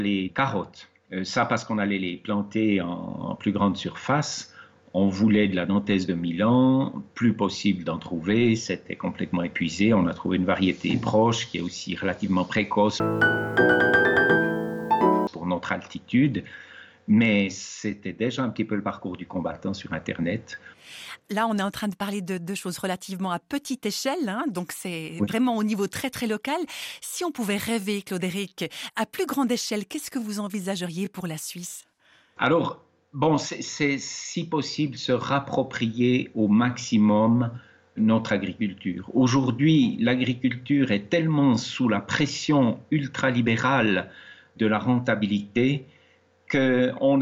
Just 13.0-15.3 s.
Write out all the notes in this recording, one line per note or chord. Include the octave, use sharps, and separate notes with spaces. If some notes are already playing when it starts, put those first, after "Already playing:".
Already playing: A2 E3 A3 E6
F#6
B2 F#3 B3 D#4 G6
F#6
G6
G6
A6
G6
E3 A3 E4 G6
A5
F#3 A3 D#4 B5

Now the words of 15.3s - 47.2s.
pour notre altitude, mais c'était déjà un petit peu le parcours du combattant sur Internet. Là, on est en train de parler de, choses relativement à petite échelle, hein, donc c'est vraiment au niveau très très local. Si on pouvait rêver, Claude-Éric, à plus grande échelle, qu'est-ce que vous envisageriez pour la Suisse? Alors, Bon, c'est si possible se rapproprier au maximum notre agriculture. Aujourd'hui, l'agriculture est tellement sous la pression ultralibérale de la rentabilité qu'on